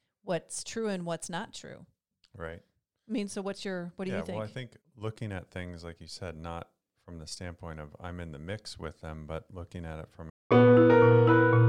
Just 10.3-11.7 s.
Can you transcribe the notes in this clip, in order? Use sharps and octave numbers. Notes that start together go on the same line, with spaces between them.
A#2 B3
E4
A#4
A#2
E4 B4
A#2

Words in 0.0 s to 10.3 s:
what's true and what's not true. Right. I mean, so what's your what do yeah, you think? well, I think looking at things like you said, not from the standpoint of I'm in the mix with them, but looking at it from